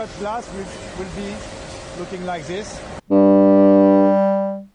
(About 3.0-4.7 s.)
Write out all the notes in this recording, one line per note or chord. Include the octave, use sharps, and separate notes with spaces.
G2 G3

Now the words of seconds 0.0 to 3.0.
Cut glass will, will be looking like this.